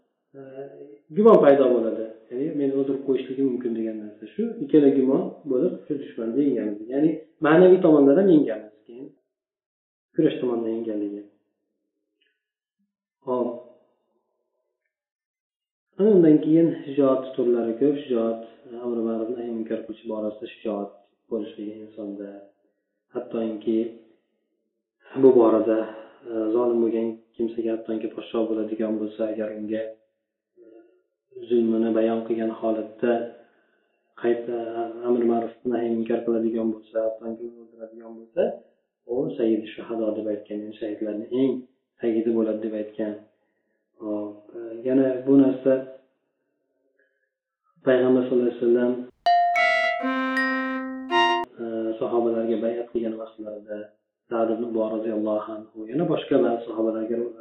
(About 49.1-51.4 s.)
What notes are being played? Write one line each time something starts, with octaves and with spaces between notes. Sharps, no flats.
F5
E5 F5 C#7
C4
A#6
F4 A#5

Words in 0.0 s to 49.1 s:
e, gumon paydo bo'ladi. Ya'ni meni o'ldirib qo'yishligi mumkin degan narsa shu. Ikkala gumon bo'lib shu dushmanni yengamiz ya'ni ma'naviy tomondan ham yengamiz keyin. Kurash tomonidan yenganligi hop ana undan keyin shijoat turlari ko'p. Shijoat amri ma'ruf nahiy munkar qilish borasida shijoat bo'lishligi insonda. Hattoki bu borada e, zolim bo'lgan kimsaga hattoki podshoh bo'ladigan bo'lsa agar unga zulmini bayon qilgan holatda qayta amr ma'ruf nahiy munkar qiladigan bo'lsa o'ldiradigan bo'lsa u sayid shahado deb aytgan shahidlarni eng sayidi bo'ladi deb aytgan. Hop e, yana bu narsa payg'ambar sallallohu alayhi vasallam